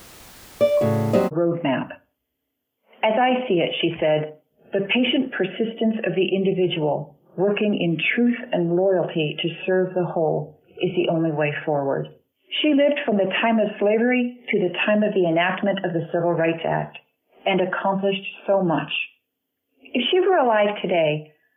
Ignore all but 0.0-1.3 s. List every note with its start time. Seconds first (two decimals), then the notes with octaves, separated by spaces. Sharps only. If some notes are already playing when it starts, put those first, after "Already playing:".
0.61 D5
0.81 A2 C#3 F#4
1.13 D#2 F#3 G3 C4 D#5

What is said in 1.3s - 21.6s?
roadmap. As I see it, she said, the patient persistence of the individual working in truth and loyalty to serve the whole is the only way forward. She lived from the time of slavery to the time of the enactment of the Civil Rights Act and accomplished so much. If she were alive today,